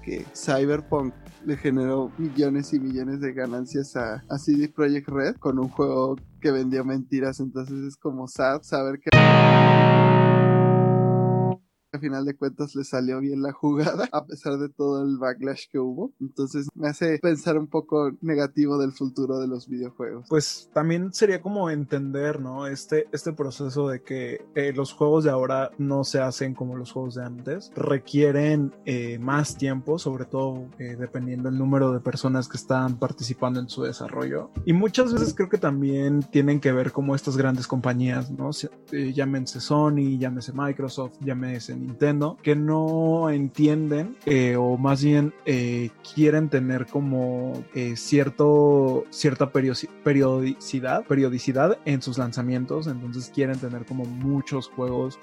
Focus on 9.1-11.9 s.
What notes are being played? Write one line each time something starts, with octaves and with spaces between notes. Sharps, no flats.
B2 D#3 F#3 G#3 D#5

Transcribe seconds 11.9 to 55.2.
a final de cuentas le salió bien la jugada a pesar de todo el backlash que hubo. Entonces me hace pensar un poco negativo del futuro de los videojuegos. Pues también sería como entender, ¿no? Este, este proceso de que eh, los juegos de ahora no se hacen como los juegos de antes. Requieren eh, más tiempo, sobre todo eh, dependiendo del número de personas que están participando en su desarrollo. Y muchas veces creo que también tienen que ver como estas grandes compañías, ¿no? Eh, llámense Sony, llámese Microsoft, llámese Nintendo, que no entienden eh, o más bien eh, quieren tener como eh, cierto, cierta periodicidad, periodicidad en sus lanzamientos, entonces quieren tener como muchos juegos